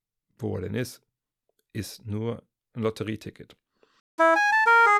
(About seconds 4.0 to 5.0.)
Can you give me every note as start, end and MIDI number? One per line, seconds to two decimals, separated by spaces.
4.19 4.34 64
4.36 4.50 80
4.52 4.64 81
4.66 4.86 70
4.86 4.97 68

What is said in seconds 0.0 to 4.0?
wo er denn ist, ist nur ein Lotterieticket.